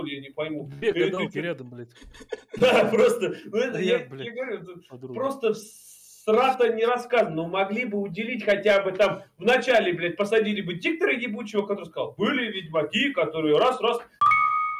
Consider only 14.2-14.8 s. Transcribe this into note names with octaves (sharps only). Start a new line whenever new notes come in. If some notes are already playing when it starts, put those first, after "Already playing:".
D6 D#6 C#7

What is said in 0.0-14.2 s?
ли? Я не пойму. Две ты- гадалки рядом, блядь. Да, просто. Ну, это, Я, я, блядь, я говорю, подруга. просто срато не рассказано. Но могли бы уделить хотя бы там в начале, блядь, посадили бы диктора ебучего, который сказал, были ведьмаки, которые раз-раз